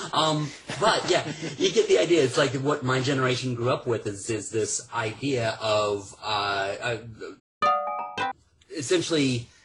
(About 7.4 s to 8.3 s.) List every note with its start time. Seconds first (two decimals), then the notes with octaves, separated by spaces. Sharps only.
7.62 D5 F5 F#5 D#6
7.87 G#5
7.99 A#5
8.18 C4 B4 C5